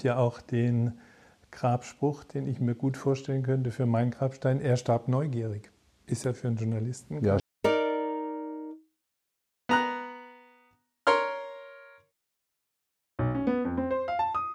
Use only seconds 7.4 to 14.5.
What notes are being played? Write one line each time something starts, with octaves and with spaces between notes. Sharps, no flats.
D#4 A#4 D5
B3 A#5 F#6
A#4 C#5 C6 F6
B1
C#4
B3
F2
C4
C5
F5
A5
D#6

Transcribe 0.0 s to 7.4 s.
ja auch den Grabspruch, den ich mir gut vorstellen könnte für meinen Grabstein, er starb neugierig. Ist ja für einen Journalisten. Ja,